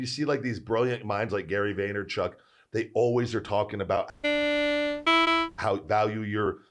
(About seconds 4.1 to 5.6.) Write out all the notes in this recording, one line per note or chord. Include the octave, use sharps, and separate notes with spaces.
D4
E4
E4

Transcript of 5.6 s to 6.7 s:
how value your